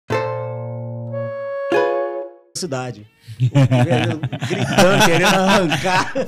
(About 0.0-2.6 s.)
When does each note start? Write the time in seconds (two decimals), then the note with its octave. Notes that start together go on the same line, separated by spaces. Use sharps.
0.10 A#2 A4 C5
1.10 C#5
1.72 F4 G#4 B4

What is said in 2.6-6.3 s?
cidade. Gritando, querendo arrancar.